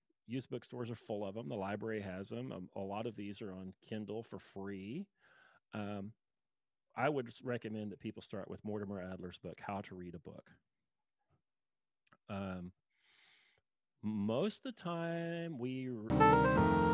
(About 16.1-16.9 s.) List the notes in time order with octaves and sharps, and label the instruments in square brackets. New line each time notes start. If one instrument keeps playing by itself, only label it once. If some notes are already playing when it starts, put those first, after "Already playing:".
Already playing: [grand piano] D2 C3 D#3 G3
[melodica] A4
A#4
C5
[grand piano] F2 D#3 A3 [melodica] A#4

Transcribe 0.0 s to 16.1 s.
Used bookstores are full of them. The library has them. Um, a lot of these are on kindle for free. Um, I would recommend that people start with Mortimer Adler's book, How to Read a Book. Um, most of the time, we